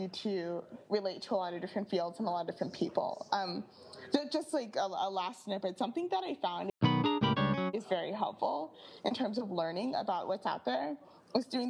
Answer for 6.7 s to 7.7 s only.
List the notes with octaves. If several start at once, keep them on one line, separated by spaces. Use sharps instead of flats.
B1 D#3 B3 B5
D4 G#4 A#5
C#2 A2 A#3 G4 A#4 B5
C#2 G3 D4 G4 C#5
F#3 C#4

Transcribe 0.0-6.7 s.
you to relate to a lot of different fields and a lot of different people. Um, just like a, a, last snippet, something that I found